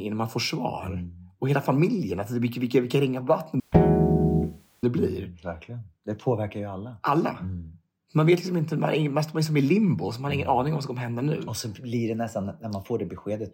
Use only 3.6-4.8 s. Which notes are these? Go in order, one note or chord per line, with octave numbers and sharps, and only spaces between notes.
D#2 E3 F#3 G#3